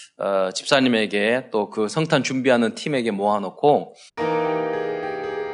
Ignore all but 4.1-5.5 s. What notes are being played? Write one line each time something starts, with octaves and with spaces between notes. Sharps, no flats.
E3 A#3 D#4 A#4
G4
G#4
G4
G#4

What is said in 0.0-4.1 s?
어, 집사님에게 또 그 성탄 준비하는 팀에게 모아놓고